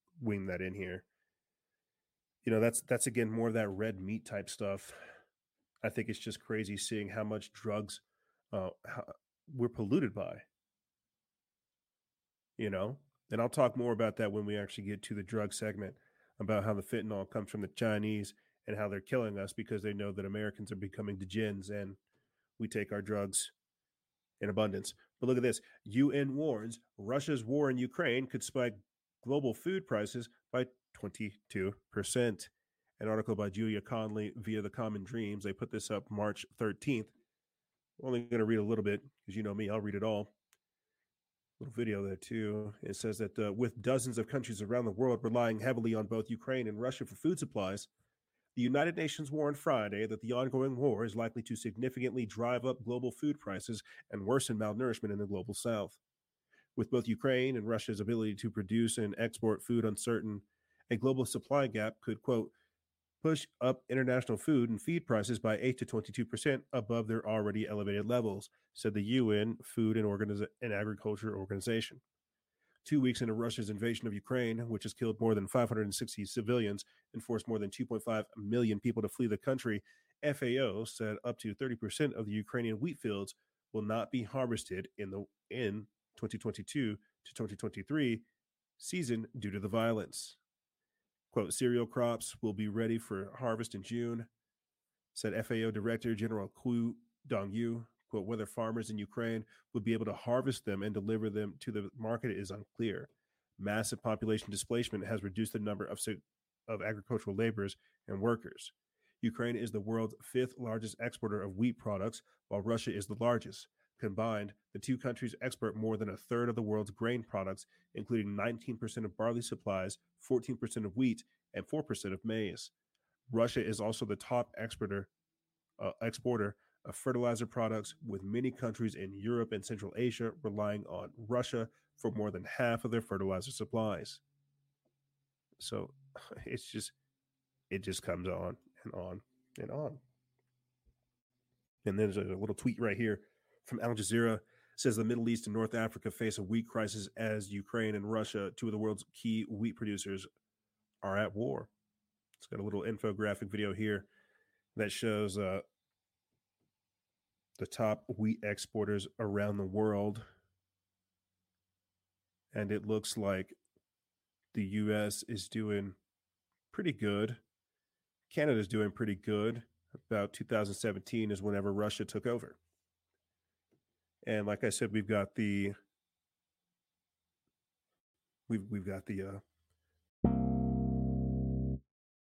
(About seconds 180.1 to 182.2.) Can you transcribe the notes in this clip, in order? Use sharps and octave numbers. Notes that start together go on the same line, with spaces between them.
C2 A#3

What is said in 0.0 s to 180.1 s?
wing that in here. You know, that's that's again more of that red meat type stuff. I think it's just crazy seeing how much drugs uh, how, we're polluted by. You know, and I'll talk more about that when we actually get to the drug segment about how the fentanyl comes from the Chinese and how they're killing us because they know that Americans are becoming degens and we take our drugs in abundance. But look at this UN warns Russia's war in Ukraine could spike global food prices by 22%. An article by Julia Conley via the Common Dreams. They put this up March 13th. I'm only going to read a little bit because you know me, I'll read it all little video there too. It says that uh, with dozens of countries around the world relying heavily on both Ukraine and Russia for food supplies, the United Nations warned Friday that the ongoing war is likely to significantly drive up global food prices and worsen malnourishment in the global south. With both Ukraine and Russia's ability to produce and export food uncertain, a global supply gap could, quote, push up international food and feed prices by 8 to 22% above their already elevated levels, said the UN Food and, and Agriculture Organization. Two weeks into Russia's invasion of Ukraine, which has killed more than 560 civilians and forced more than 2.5 million people to flee the country, FAO said up to 30% of the Ukrainian wheat fields will not be harvested in the in 2022 to 2023 season due to the violence. Quote, cereal crops will be ready for harvest in June, said FAO Director General Qu Dongyu. Quote, whether farmers in Ukraine would be able to harvest them and deliver them to the market is unclear. Massive population displacement has reduced the number of, of agricultural laborers and workers. Ukraine is the world's fifth largest exporter of wheat products, while Russia is the largest. Combined, the two countries export more than a third of the world's grain products, including 19% of barley supplies, 14% of wheat, and 4% of maize. Russia is also the top exporter, uh, exporter of fertilizer products, with many countries in Europe and Central Asia relying on Russia for more than half of their fertilizer supplies. So it's just, it just comes on and on and on. And there's a little tweet right here from Al Jazeera says the Middle East and North Africa face a wheat crisis as Ukraine and Russia, two of the world's key wheat producers, are at war. It's got a little infographic video here that shows uh, the top wheat exporters around the world. And it looks like the US is doing pretty good. Canada's doing pretty good. About 2017 is whenever Russia took over. And like I said, we've got the we've we've got the uh,